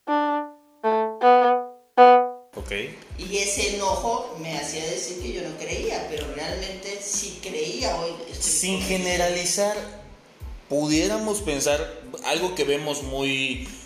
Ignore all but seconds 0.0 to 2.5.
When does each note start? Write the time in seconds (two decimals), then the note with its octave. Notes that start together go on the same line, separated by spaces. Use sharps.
0.08 D4
0.84 A3
1.22 B3
1.98 B3